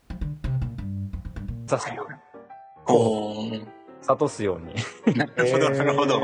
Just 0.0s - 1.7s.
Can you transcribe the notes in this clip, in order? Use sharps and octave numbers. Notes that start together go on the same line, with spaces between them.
F3
D3
C3
A#2
G2
F2
F2
G2
A#2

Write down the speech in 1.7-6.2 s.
優しくはい。はい諭すように、す なるほど、なるほど。